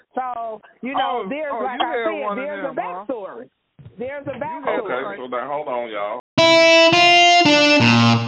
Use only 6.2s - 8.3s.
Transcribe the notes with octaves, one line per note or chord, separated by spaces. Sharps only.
E4
F4
D4
A#2